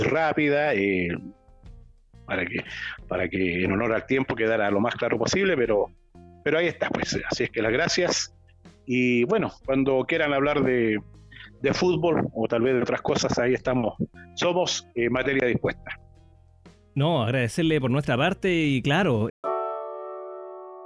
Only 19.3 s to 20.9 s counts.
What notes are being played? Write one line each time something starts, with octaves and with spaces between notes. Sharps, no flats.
F#4 A4 D5 E5